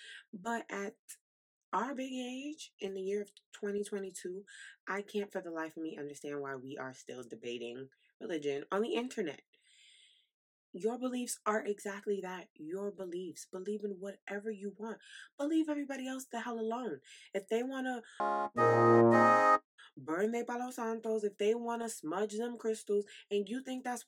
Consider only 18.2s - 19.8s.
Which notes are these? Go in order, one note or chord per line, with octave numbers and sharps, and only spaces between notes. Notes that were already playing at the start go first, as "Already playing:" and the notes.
Already playing: G#3 C#4 F4
A#2 C4 D#4 G#4 D#5
C4 D#4 G#4 D#5